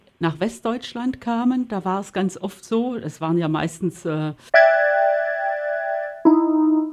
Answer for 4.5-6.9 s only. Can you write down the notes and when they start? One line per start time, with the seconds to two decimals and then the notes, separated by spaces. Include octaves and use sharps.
4.54 D5 E5 G5 F#6 G#6 A6
6.25 D#4 E4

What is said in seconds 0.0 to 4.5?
nach Westdeutschland kamen, da war es ganz oft so, es waren ja meistens äh,